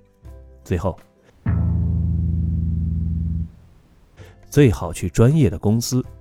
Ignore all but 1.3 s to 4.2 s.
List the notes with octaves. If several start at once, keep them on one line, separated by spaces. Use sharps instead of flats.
B1 E2 A2 A3